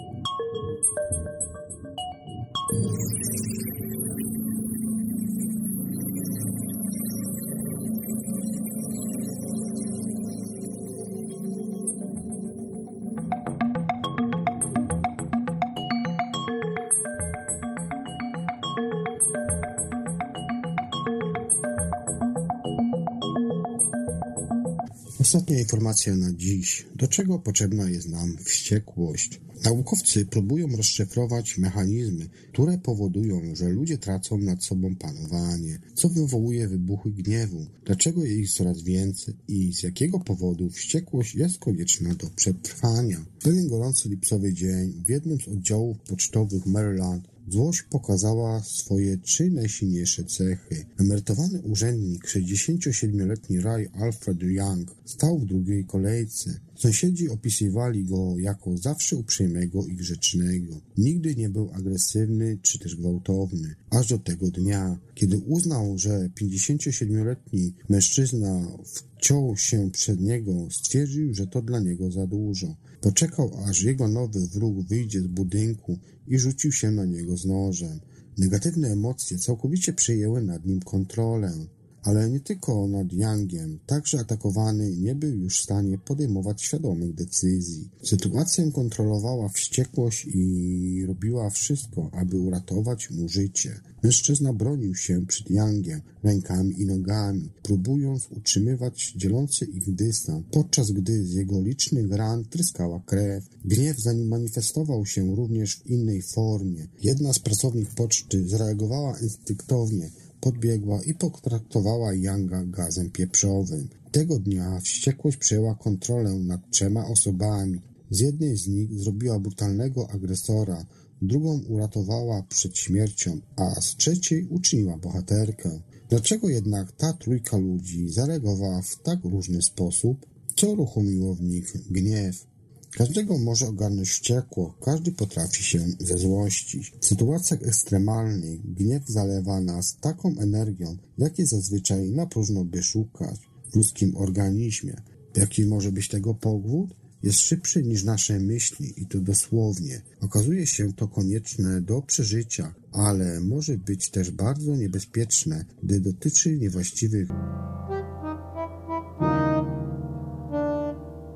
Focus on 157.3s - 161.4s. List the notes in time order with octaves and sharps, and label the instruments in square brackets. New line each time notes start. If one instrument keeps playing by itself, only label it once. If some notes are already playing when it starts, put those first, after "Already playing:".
Already playing: [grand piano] F2 C#3 E3 G3
[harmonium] G4
D#4
E4
E4
[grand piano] D#2 C#3 E3 G3 A#3 [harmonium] D#4
[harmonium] D4